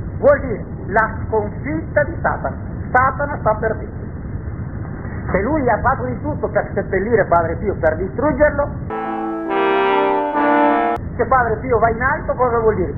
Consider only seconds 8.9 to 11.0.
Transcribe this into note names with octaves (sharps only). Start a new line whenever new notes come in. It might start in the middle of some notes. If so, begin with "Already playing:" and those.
Already playing: A2 E3 A3 C4
E4
C3 G3 A#3
D4
A2 E3 A#3 D4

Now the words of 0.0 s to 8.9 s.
Vuol dire la sconfitta di Satana. Satana sta perdendo. Se lui ha fatto di tutto per seppellire Padre Pio, per distruggerlo,